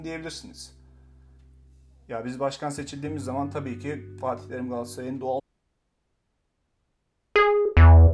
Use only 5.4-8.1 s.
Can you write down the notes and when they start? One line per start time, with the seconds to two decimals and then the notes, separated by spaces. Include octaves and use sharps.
7.36 G#4
7.77 E2